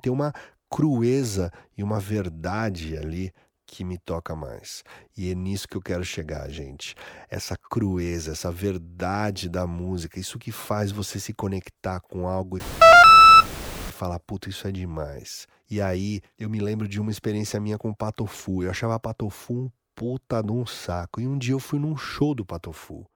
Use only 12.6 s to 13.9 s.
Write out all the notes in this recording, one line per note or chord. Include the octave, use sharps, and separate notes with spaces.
E5
F5
E6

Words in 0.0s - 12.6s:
Tem uma crueza e uma verdade ali que me toca mais. E é nisso que eu quero chegar, gente. Essa crueza, essa verdade da música, isso que faz você se conectar com algo e